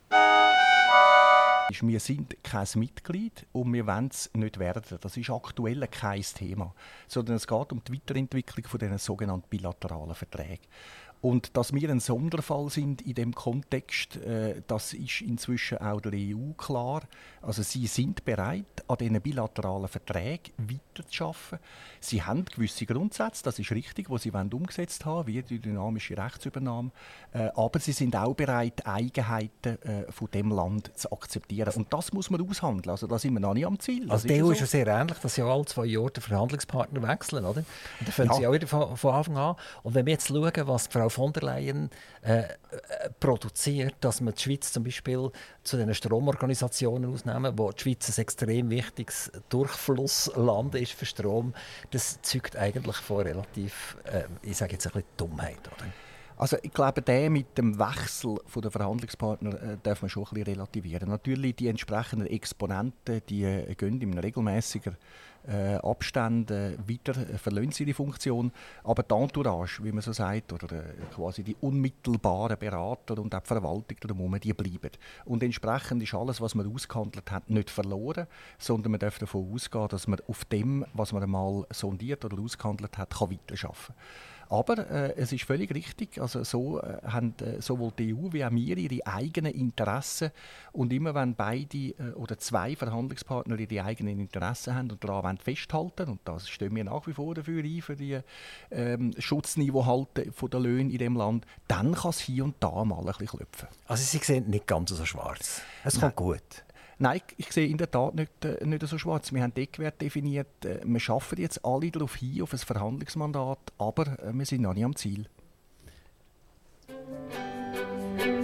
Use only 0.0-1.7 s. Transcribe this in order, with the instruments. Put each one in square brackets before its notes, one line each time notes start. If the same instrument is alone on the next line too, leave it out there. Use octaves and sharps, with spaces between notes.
[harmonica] D#4 G#4 [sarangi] F#5
[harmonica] G5
D5 D#5 B5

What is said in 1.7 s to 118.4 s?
ist, wir sind kein Mitglied und wir wollen es nicht werden. Das ist aktuell kein Thema, sondern es geht um die Weiterentwicklung von diesen sogenannten bilateralen Verträgen. Und dass wir ein Sonderfall sind in dem Kontext, äh, das ist inzwischen auch der EU klar. Also sie sind bereit, an diesen bilateralen Verträgen weiterzuarbeiten. Sie haben gewisse Grundsätze, das ist richtig, die sie wollen umgesetzt haben, wie die dynamische Rechtsübernahme. Äh, aber sie sind auch bereit, Eigenheiten äh, von dem Land zu akzeptieren. Und das muss man aushandeln. Also da sind wir noch nicht am Ziel. Das also die EU ist ja sehr ähnlich, dass sie ja alle zwei Jahre den Verhandlungspartner wechseln, oder? Und dann fangen ja. sie auch wieder von, von Anfang an. Und wenn wir jetzt schauen, was Frau von der Leyen äh, äh, produziert, dass man die Schweiz zum Beispiel zu den Stromorganisationen ausnehmen, wo die Schweiz ein extrem wichtiges Durchflussland ist für Strom, das zeugt eigentlich von relativ, äh, ich sage jetzt ein bisschen Dummheit, oder? Also ich glaube, der mit dem Wechsel der Verhandlungspartner äh, darf man schon ein bisschen relativieren. Natürlich die entsprechenden Exponenten, die äh, gehen in regelmäßiger äh, Abständen weiter, äh, verlieren die Funktion. Aber die Entourage, wie man so sagt, oder äh, quasi die unmittelbaren Berater und auch die Verwaltung drumherum, die bleiben. Und entsprechend ist alles, was man ausgehandelt hat, nicht verloren, sondern man darf davon ausgehen, dass man auf dem, was man einmal sondiert oder ausgehandelt hat, kann weiterarbeiten kann. Aber äh, es ist völlig richtig, also so äh, haben äh, sowohl die EU wie auch wir ihre eigenen Interessen und immer wenn beide äh, oder zwei Verhandlungspartner ihre eigenen Interessen haben und daran festhalten und das stehen wir nach wie vor dafür ein, für die ähm, Schutzniveau halten von der Löhne in dem Land, dann kann es hier und da mal ein bisschen klopfen. Also Sie sehen nicht ganz so schwarz. Es kommt gut. Nein, ich, sehe in der Tat nicht, äh, nicht so schwarz. Wir haben Deckwert definiert. Äh, wir schaffen jetzt alle darauf hin, auf ein Verhandlungsmandat, aber äh, wir sind noch nicht am Ziel.